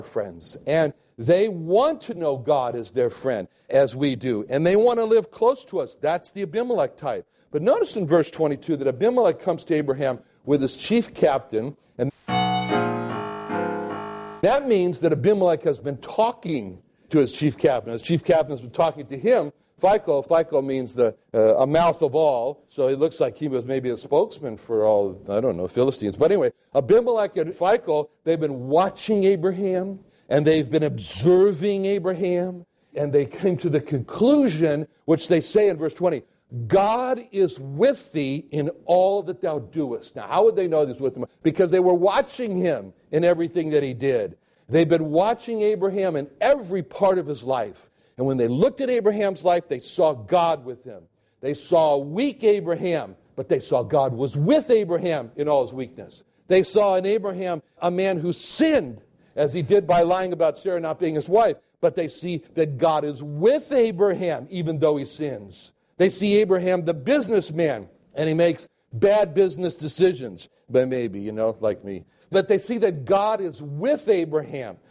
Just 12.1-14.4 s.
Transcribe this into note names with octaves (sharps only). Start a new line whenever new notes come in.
B1 F#5
A#2 F3 G#3 D#4
G#1
G#2 F3 B3
G#1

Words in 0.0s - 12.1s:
friends. And they want to know God as their friend, as we do. And they want to live close to us. That's the Abimelech type. But notice in verse 22 that Abimelech comes to Abraham with his chief captain, and